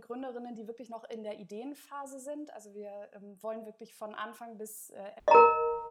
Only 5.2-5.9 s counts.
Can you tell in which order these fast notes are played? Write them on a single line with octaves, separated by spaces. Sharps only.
D#5 A#5 A#4